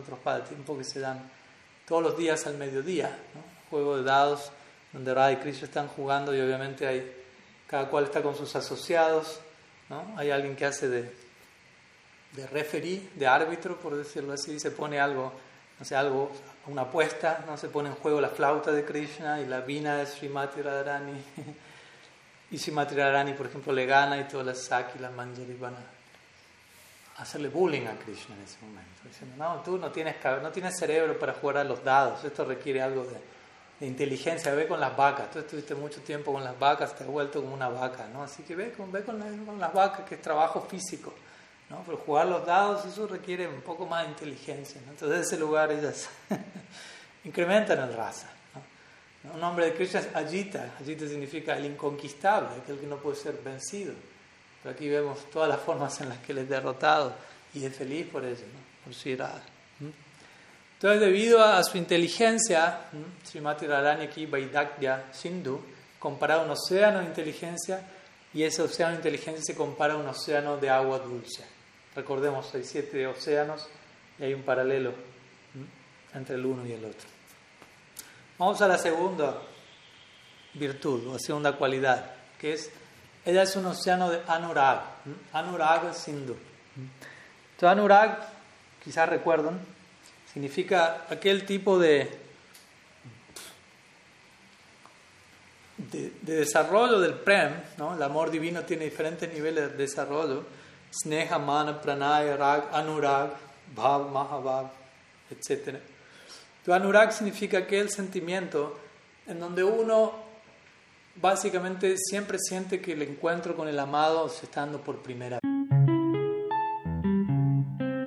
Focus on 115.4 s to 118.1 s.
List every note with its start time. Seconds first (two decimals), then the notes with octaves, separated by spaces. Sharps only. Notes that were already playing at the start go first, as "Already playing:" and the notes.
115.44 C#4
115.71 C#3
115.88 E4
116.14 G#4
116.51 A5
116.85 E2
117.04 G3
117.29 C#3
117.80 C4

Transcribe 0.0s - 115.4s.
otros pasatiempos que se dan todos los días al mediodía. ¿no? juego de dados donde Radha y Krishna están jugando y obviamente hay, cada cual está con sus asociados, ¿no? Hay alguien que hace de, de referee, de árbitro, por decirlo así, se pone algo, no algo, una apuesta, ¿no? Se pone en juego la flauta de Krishna y la vina de Srimati Radharani. y Srimati Radharani, por ejemplo, le gana y todas las Saki y las Manjari van a hacerle bullying a Krishna en ese momento. Diciendo, no, tú no tienes, no tienes cerebro para jugar a los dados, esto requiere algo de inteligencia, ve con las vacas. Tú estuviste mucho tiempo con las vacas, te has vuelto como una vaca, ¿no? Así que ve con, ve con, las vacas, que es trabajo físico, ¿no? Pero jugar los dados, eso requiere un poco más de inteligencia, ¿no? Entonces, en ese lugar ellas incrementan el raza. Un nombre de Krishna es Ajita. Ajita significa el inconquistable, aquel que no puede ser vencido. Pero aquí vemos todas las formas en las que él es derrotado y es feliz por ello, ¿no? Por su irada. Entonces, debido a su inteligencia, Srimati Radhani aquí, Vaidakya Sindhu, compara un océano de inteligencia y ese océano de inteligencia se compara a un océano de agua dulce. Recordemos, hay siete océanos y hay un paralelo entre el uno y el otro. Vamos a la segunda virtud o segunda cualidad, que es, ella es un océano de Anurag, Anurag Sindhu. Entonces, Anurag, quizás recuerdan, Significa aquel tipo de, de, desarrollo del prem, ¿no? el amor divino tiene diferentes niveles de desarrollo, sneha, mana, pranaya, rag, anurag, bhav, mahabhav, etc. Tu anurag significa aquel sentimiento en donde uno básicamente siempre siente que el encuentro con el amado se está dando por primera